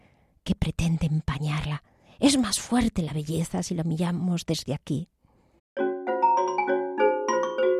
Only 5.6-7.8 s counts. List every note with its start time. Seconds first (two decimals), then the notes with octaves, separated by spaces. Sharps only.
5.77 C#4 F#4 C#5
6.07 F4 C5 F#5
6.22 A#5
6.37 F#4 C#5 C6
6.48 C6
6.58 G#5
6.67 C#4 F#4 C#5
6.98 D#4 G#4 C5
7.28 F4 C5 C6
7.43 C#6
7.58 F#4 C5